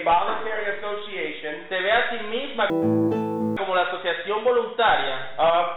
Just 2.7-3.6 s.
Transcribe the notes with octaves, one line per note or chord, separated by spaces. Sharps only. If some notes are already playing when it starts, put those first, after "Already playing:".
Already playing: E3 G3 E4
A2
E3 A3 A4
A2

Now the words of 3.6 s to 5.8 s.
como la asociación voluntaria of